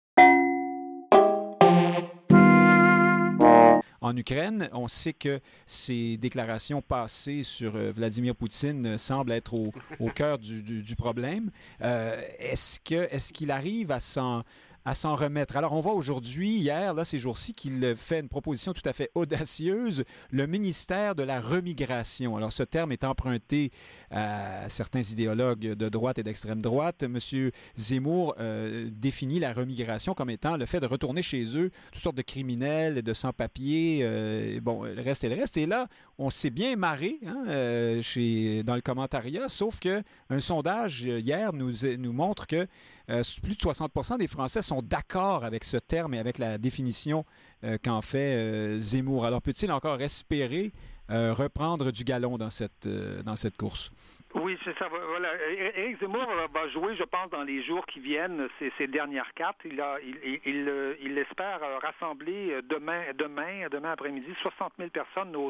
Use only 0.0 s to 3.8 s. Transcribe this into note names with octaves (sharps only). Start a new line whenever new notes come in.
C#4 F4 F#5
G#3 E4 G4
F3 G4
D#3 G3 B3 F4
A#2 D#4 D#5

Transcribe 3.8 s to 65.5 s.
en Ukraine. On sait que ses déclarations passées sur Vladimir Poutine semblent être au, au cœur du, du, du problème. Est-ce que est-ce qu'il arrive à s'en à s'en remettre. Alors, on voit aujourd'hui, hier, là, ces jours-ci, qu'il fait une proposition tout à fait audacieuse, le ministère de la remigration. Alors, ce terme est emprunté à certains idéologues de droite et d'extrême droite. Monsieur Zemmour euh, définit la remigration comme étant le fait de retourner chez eux toutes sortes de criminels, de sans-papiers, euh, bon, le reste et le reste. Et là, on s'est bien marré hein, euh, chez, dans le commentariat, sauf que un sondage hier nous, nous montre que plus de 60 des Français sont d'accord avec ce terme et avec la définition euh, qu'en fait euh, Zemmour. Alors peut-il encore espérer euh, reprendre du galon dans cette, dans cette course? Oui, c'est ça. Voilà. Éric Zemmour va jouer, je pense, dans les jours qui viennent, ses, dernières cartes. Il, a, il, il, il, espère rassembler demain, demain, demain après-midi, 60 000 personnes au